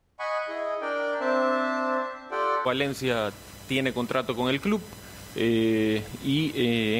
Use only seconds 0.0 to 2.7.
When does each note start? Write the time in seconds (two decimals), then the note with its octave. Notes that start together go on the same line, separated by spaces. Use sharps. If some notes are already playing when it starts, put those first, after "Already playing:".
0.19 D#5 F#5 G#5 B5 C#6
0.48 E4 G#4 D#5
0.82 D4 A#4 D5 G5
1.20 C4 D4 C5 E5 A5
2.31 F4 G4 A4 D5 F#5 G5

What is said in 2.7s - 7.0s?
Valencia tiene contrato con el club eh, y eh,